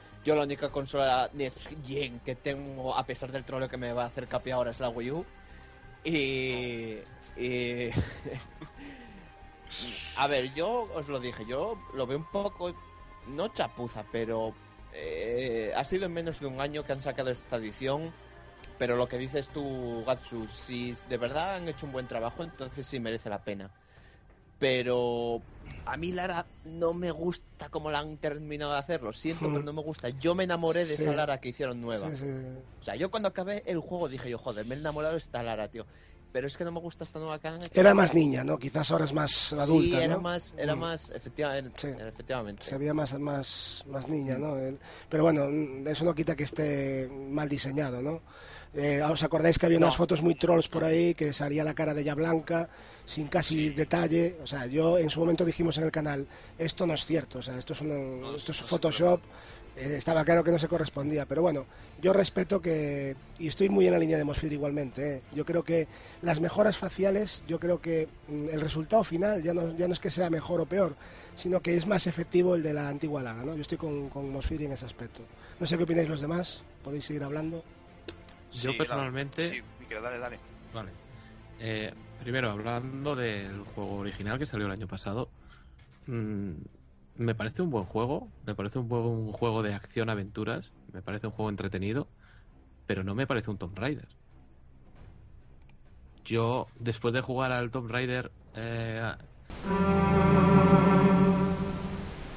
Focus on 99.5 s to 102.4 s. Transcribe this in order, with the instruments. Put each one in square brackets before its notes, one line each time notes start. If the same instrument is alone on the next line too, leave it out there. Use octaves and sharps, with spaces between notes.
[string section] F2 D3 F#3 G3